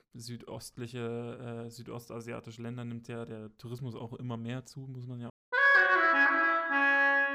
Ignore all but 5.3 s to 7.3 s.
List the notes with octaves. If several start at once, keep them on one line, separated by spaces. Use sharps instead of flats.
B4
C#5
F#4
F#4
E4
C#4
E4
E4
C#4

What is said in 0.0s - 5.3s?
südöstliche, äh, südostasiatische Länder nimmt ja der Tourismus auch immer mehr zu, muss man ja